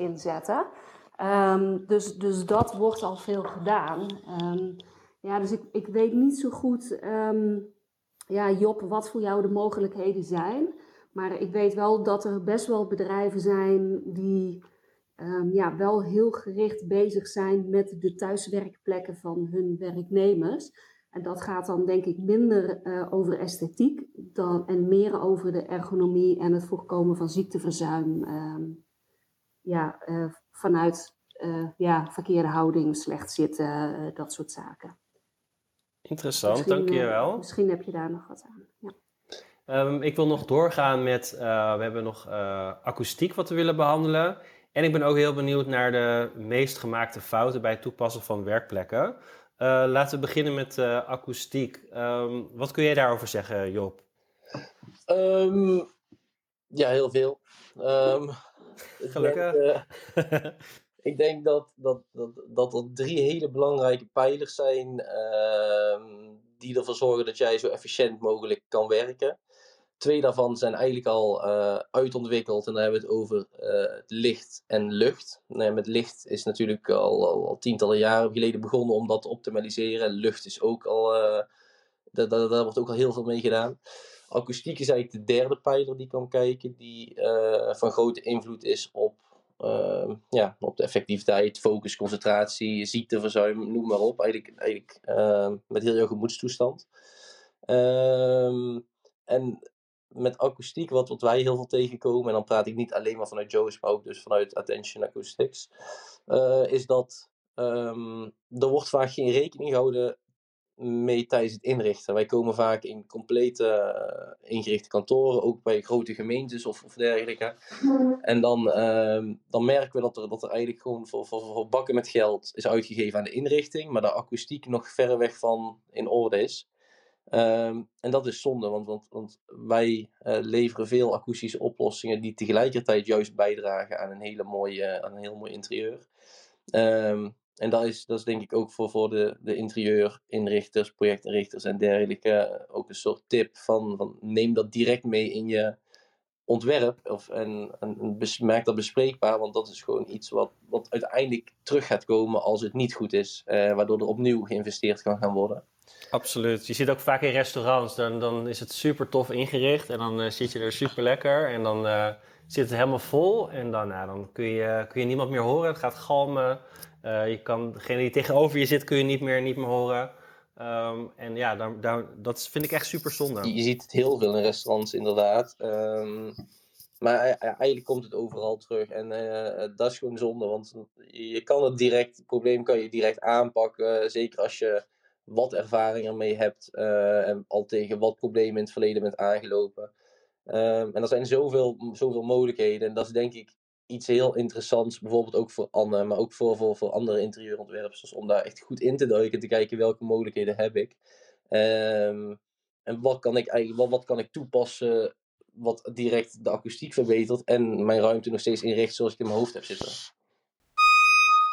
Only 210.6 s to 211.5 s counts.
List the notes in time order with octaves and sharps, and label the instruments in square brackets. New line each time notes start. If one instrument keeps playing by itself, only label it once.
[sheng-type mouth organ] D#6